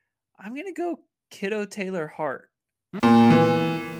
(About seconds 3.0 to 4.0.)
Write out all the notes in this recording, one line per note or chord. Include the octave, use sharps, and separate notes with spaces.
A#2
E3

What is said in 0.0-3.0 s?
I'm gonna go Kido Taylor Hart. Mm.